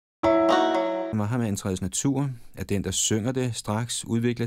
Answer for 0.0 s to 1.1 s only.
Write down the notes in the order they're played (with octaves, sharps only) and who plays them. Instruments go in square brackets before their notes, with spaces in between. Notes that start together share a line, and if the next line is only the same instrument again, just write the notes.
[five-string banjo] F#3 [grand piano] E4
[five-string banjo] A#3 D#4 F#4
F#3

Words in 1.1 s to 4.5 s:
Mahamantrets natur, at den, der synger det, straks udvikler